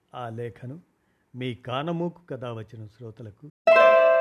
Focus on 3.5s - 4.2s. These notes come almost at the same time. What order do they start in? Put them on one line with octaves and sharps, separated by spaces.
E5 C6 C5 D5